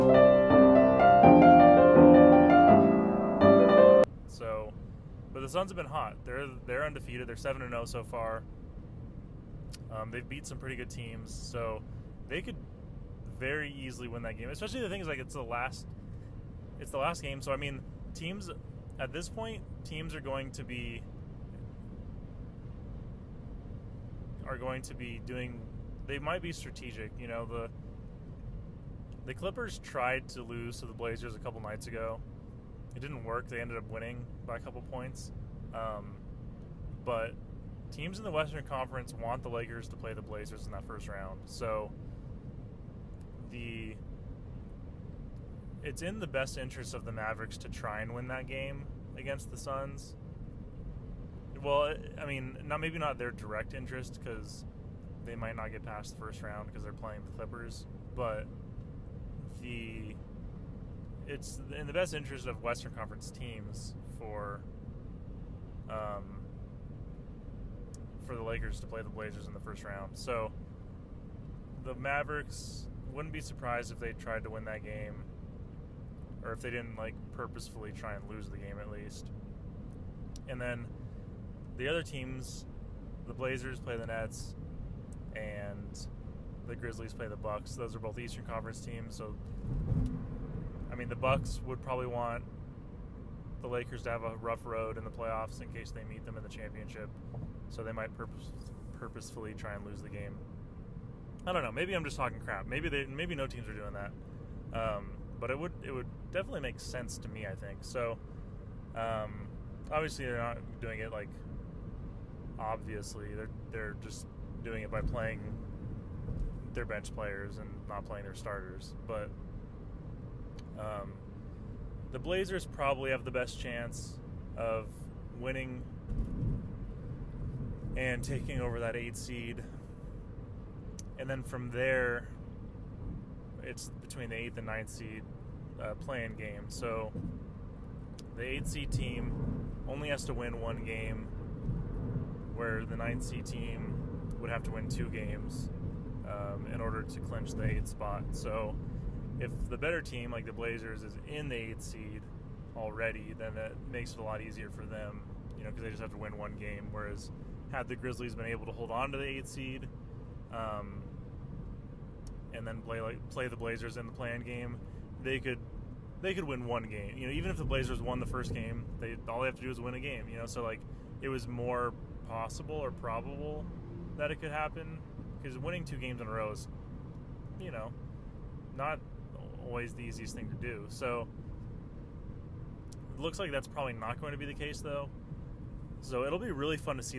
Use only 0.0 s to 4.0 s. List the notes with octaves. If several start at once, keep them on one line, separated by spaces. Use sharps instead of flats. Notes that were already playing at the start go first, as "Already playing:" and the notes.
Already playing: C2 C3 G3 C5
E5
D5
C2 C3 G3 D5
E5
F5
E2 D3 F3 G5
F5
D5
C5
E2 D3 F3 B4
D5
G5
F5
A1 A2 G3 E5
A1 A2 G3 D5
B4
D5
C5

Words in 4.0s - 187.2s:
So, but the Suns have been hot. They're they're undefeated. They're seven and zero so far. Um, they've beat some pretty good teams, so they could very easily win that game. Especially the thing is like it's the last, it's the last game. So I mean, teams at this point, teams are going to be are going to be doing. They might be strategic. You know the the Clippers tried to lose to the Blazers a couple nights ago. It didn't work. They ended up winning by a couple points. Um, but teams in the Western Conference want the Lakers to play the Blazers in that first round. So the it's in the best interest of the Mavericks to try and win that game against the Suns. Well, I mean, not maybe not their direct interest because they might not get past the first round because they're playing the Clippers, but the it's in the best interest of Western Conference teams for um, for the Lakers to play the Blazers in the first round. So the Mavericks wouldn't be surprised if they tried to win that game or if they didn't like purposefully try and lose the game at least. And then the other teams, the Blazers play the Nets and the Grizzlies play the Bucks. Those are both Eastern Conference teams, so I mean the Bucks would probably want the Lakers to have a rough road in the playoffs in case they meet them in the championship. So they might purpose, purposefully try and lose the game. I don't know. Maybe I'm just talking crap. Maybe they maybe no teams are doing that. Um, but it would it would definitely make sense to me. I think so. Um, obviously, they're not doing it like obviously. They're they're just doing it by playing their bench players and not playing their starters. But um, the Blazers probably have the best chance of winning and taking over that eight seed. And then from there, it's between the eighth and ninth seed uh, play-in game. So the eighth seed team only has to win one game, where the ninth seed team would have to win two games um, in order to clinch the eighth spot. So if the better team, like the Blazers, is in the eighth seed already, then it makes it a lot easier for them, you know, because they just have to win one game. Whereas had the Grizzlies been able to hold on to the eighth seed, um, and then play like play the Blazers in the play-in game, they could they could win one game. You know, even if the Blazers won the first game, they all they have to do is win a game. You know, so like it was more possible or probable that it could happen because winning two games in a row is, you know, not always the easiest thing to do. So it looks like that's probably not going to be the case though. So it'll be really fun to see.